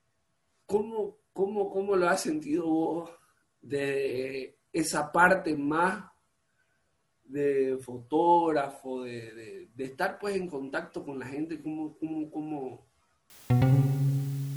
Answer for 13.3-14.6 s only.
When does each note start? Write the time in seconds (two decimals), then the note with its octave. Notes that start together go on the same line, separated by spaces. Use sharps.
13.50 B2
13.62 C3
13.72 C#3